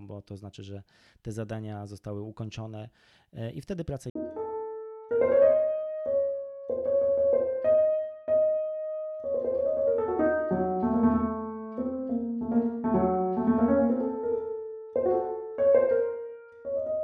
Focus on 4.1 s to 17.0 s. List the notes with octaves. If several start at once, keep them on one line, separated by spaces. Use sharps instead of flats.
D#4
A4
A#4
C5
C#5
D#5
C#5
C5
C#5
C#5
C#5
C5
D#5
D#5
C#5
C5
C5
C#5
D#5
C#5
A#4
A4
F#4
D#4
F#3
A3
A#3
A3
A3
C4
A#3
A3
A#3
A3
F#3
A3
A3
A#3
C#4
A#3
C4
A4
A#4
A4
C5
F#4
A4
C#5
C5
A#4
C#5
D#5
D#5